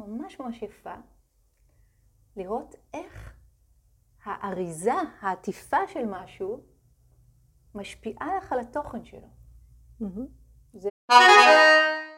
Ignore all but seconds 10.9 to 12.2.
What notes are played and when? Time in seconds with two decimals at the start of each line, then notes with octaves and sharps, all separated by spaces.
11.11 B3
11.19 F#4
11.28 G#4
11.37 B3
11.46 D#4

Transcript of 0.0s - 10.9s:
ממש ממש יפה לראות איך האריזה, העטיפה של משהו, משפיעה לך על התוכן שלו. זה